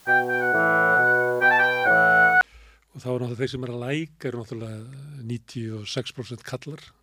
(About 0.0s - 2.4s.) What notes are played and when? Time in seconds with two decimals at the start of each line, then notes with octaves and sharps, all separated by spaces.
0.07 B2 G5
0.30 G5
0.41 F#5
0.52 A2 E3
0.97 B2
1.41 B2 G5
1.51 A5
1.59 G5
1.86 A2 E3 F#5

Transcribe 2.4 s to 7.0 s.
og þá er náttúrulega þeir sem er að læka eru náttúrulega 96% kallar,